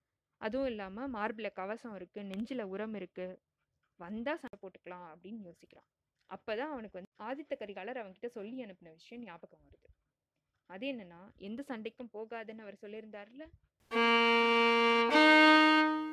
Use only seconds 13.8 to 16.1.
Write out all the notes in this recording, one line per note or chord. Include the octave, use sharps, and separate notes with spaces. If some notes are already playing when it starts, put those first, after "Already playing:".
A#3
D#4